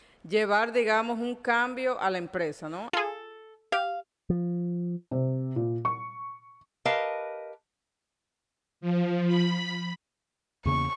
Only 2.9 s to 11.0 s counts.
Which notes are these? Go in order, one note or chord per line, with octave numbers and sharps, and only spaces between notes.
F4 G#4 A4
G4 F5
F3
C3
A#2
C#6
G4 A#4 B4 D#5 F5 A5
F3
B5
E2 C#3 A#3 C#6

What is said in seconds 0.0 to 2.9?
llevar, digamos, un cambio a la empresa, ¿no?